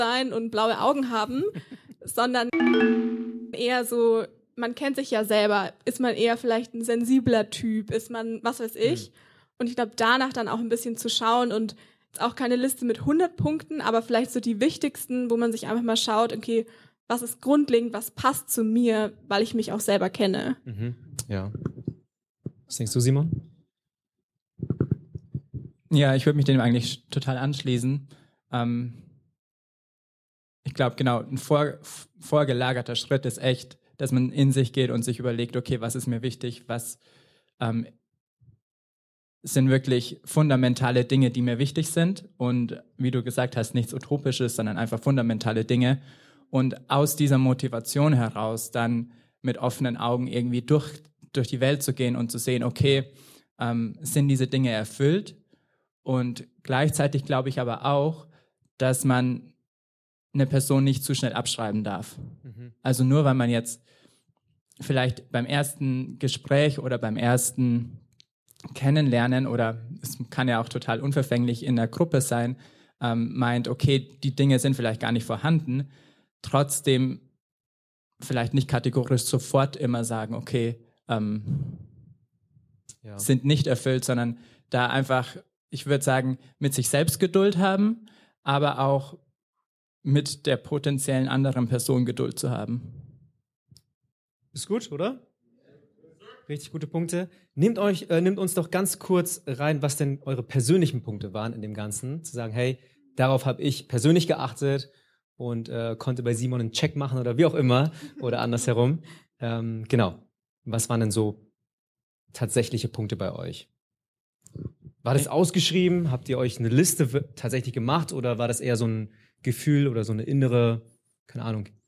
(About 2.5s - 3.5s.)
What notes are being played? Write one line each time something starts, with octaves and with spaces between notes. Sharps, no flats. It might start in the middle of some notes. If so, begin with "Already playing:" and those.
E4
B3
F4
A4
A#3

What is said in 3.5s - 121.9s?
eher so, man kennt sich ja selber. Ist man eher vielleicht ein sensibler Typ? Ist man, was weiß ich? Mhm. Und ich glaube, danach dann auch ein bisschen zu schauen und auch keine Liste mit 100 Punkten, aber vielleicht so die wichtigsten, wo man sich einfach mal schaut, okay, was ist grundlegend, was passt zu mir, weil ich mich auch selber kenne. Mhm. Ja. Was denkst du, Simon? Ja, ich würde mich dem eigentlich total anschließen. Ähm, ich glaube, genau, ein vor, vorgelagerter Schritt ist echt, dass man in sich geht und sich überlegt, okay, was ist mir wichtig, was ähm, sind wirklich fundamentale Dinge, die mir wichtig sind und wie du gesagt hast, nichts Utopisches, sondern einfach fundamentale Dinge. Und aus dieser Motivation heraus dann mit offenen Augen irgendwie durch, durch die Welt zu gehen und zu sehen, okay, ähm, sind diese Dinge erfüllt? Und gleichzeitig glaube ich aber auch, dass man eine Person nicht zu schnell abschreiben darf. Mhm. Also nur weil man jetzt vielleicht beim ersten Gespräch oder beim ersten kennenlernen oder es kann ja auch total unverfänglich in der Gruppe sein, ähm, meint, okay, die Dinge sind vielleicht gar nicht vorhanden, trotzdem vielleicht nicht kategorisch sofort immer sagen, okay, ähm, ja. sind nicht erfüllt, sondern da einfach, ich würde sagen, mit sich selbst Geduld haben, aber auch mit der potenziellen anderen Person Geduld zu haben. Ist gut, oder? Richtig gute Punkte. Nehmt euch, äh, nehmt uns doch ganz kurz rein, was denn eure persönlichen Punkte waren in dem Ganzen. Zu sagen, hey, darauf habe ich persönlich geachtet und äh, konnte bei Simon einen Check machen oder wie auch immer oder andersherum. Ähm, genau. Was waren denn so tatsächliche Punkte bei euch? War das ausgeschrieben? Habt ihr euch eine Liste tatsächlich gemacht oder war das eher so ein Gefühl oder so eine innere, keine Ahnung,